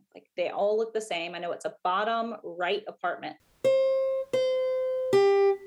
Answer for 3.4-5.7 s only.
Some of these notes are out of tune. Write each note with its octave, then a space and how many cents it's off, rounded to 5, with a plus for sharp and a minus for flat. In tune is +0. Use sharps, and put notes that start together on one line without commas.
C5 +30
C5 -25
G4 +20